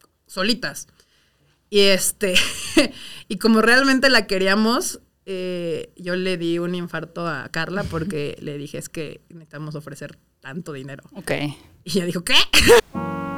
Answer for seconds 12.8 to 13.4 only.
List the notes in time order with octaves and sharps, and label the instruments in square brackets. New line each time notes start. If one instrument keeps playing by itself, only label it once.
[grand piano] F#2 E3 A#3 [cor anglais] C#4